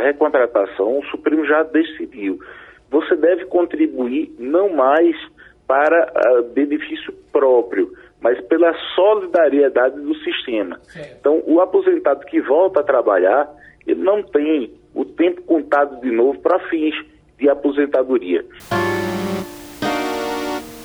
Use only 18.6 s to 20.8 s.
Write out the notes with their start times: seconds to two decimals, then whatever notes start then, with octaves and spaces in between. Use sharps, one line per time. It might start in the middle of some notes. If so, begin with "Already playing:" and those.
18.71 G#2 F#3 G3 D4 F4 C#5
19.82 A#3 D4 D#4 F#4 A#4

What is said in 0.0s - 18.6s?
recontratação, o Supremo já decidiu você deve contribuir não mais para uh, benefício próprio, mas pela solidariedade do sistema. Então, o aposentado que volta a trabalhar, ele não tem o tempo contado de novo para fins de aposentadoria.